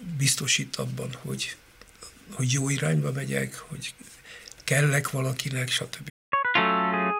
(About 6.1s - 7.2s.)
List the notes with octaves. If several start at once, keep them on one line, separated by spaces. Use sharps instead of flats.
C#5
B4
F#3 A3 C#4 F4 A4
G#4